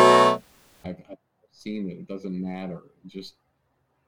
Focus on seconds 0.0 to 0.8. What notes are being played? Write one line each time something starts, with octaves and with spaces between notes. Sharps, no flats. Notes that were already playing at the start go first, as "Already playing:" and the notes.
Already playing: B2 F#3 A3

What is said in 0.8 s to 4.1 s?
I've, I've, seen it. It doesn't matter. Just